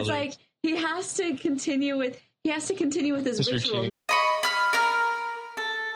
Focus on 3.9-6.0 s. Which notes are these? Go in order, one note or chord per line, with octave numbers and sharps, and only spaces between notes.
D#5 B5 C#6
B5 F6
A#4 A#5 F6
A4